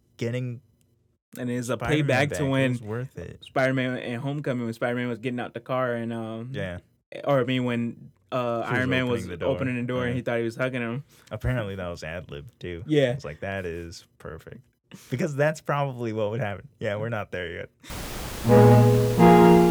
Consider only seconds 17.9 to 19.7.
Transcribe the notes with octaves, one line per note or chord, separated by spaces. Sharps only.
A#2 G#3 B3
F3 A#3 F4 G#4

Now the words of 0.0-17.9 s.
Getting and it's a Spider-Man payback back, to it when was worth it. Spider Man and Homecoming when Spider Man was getting out the car and um Yeah. or I mean when uh Iron Man was opening the door. opening the door and he thought he was hugging him. Apparently that was ad lib too. Yeah. was like, that is perfect. Because that's probably what would happen. Yeah, we're not there yet.